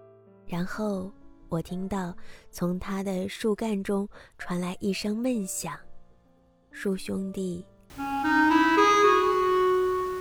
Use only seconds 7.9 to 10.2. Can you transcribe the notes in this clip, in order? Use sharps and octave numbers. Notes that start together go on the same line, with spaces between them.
C#4
D#4
E4
G#4
F#4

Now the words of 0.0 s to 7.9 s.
然后我听到从它的树干中传来一声闷响，树兄弟